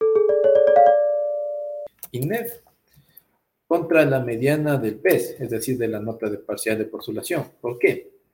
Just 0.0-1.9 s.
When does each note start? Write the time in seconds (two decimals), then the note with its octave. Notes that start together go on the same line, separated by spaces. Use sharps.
0.01 A4
0.16 G#4
0.29 D5
0.44 C#5
0.55 D5
0.67 D5
0.76 F5
0.86 D5